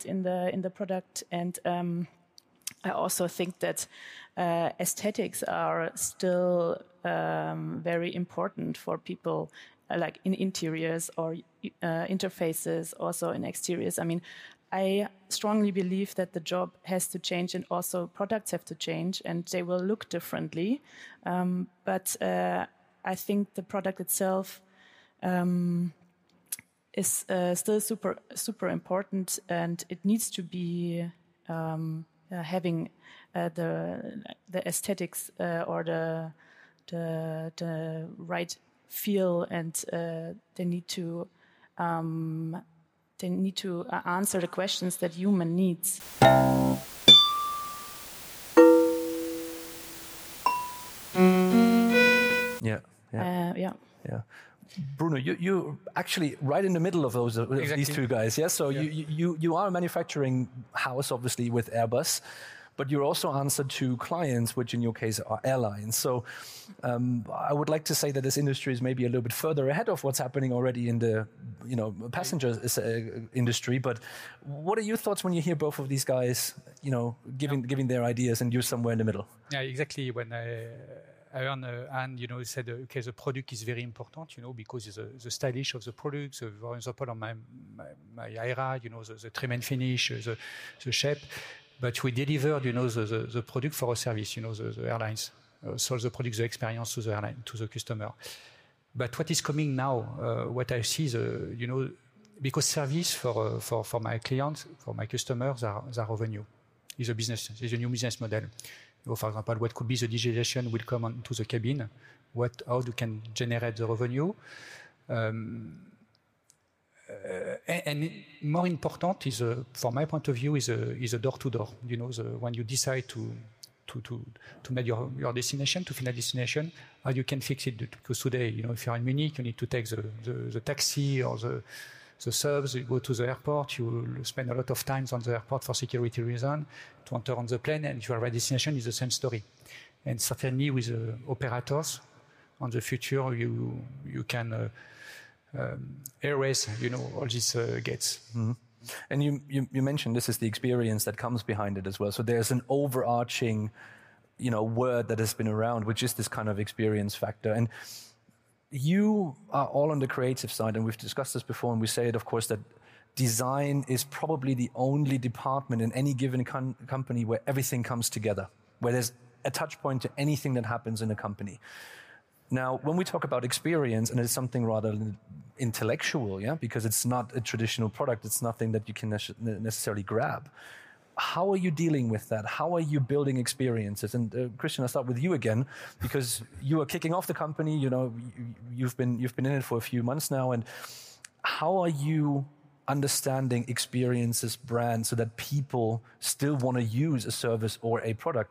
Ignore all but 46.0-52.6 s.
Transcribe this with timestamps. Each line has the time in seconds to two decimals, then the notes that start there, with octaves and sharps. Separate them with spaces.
46.22 C2 E5 G5
47.08 D6
48.57 E4 B4 D6
50.46 B5
51.15 F#3
51.51 A#3
51.92 B4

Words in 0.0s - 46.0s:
in the in the product. And um, I also think that uh, aesthetics are still um, very important for people, uh, like in interiors or uh, interfaces, also in exteriors. I mean, I strongly believe that the job has to change and also products have to change and they will look differently. Um, but uh, I think the product itself um, is uh, still super super important and it needs to be um, uh, having uh, the the aesthetics uh, or the the the right feel, and they need to um, they need to uh, answer the questions that human needs.